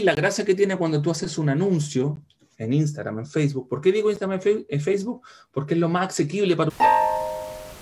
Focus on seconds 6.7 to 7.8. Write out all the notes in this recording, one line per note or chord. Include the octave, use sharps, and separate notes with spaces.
C5 D#5 A5 A#5